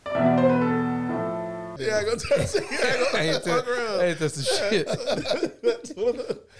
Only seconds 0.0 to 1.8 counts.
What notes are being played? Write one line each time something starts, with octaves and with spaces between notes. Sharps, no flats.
D5
E2 B2 B3 E5
D5
C5
B4
A4
A2 F3 A3